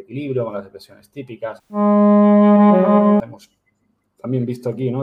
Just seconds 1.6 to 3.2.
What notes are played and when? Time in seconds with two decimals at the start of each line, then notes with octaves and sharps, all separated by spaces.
1.72 G#3
2.58 G#3
2.72 F#3
2.85 G#3
3.00 G#3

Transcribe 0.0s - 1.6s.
equilibrio con las expresiones típicas.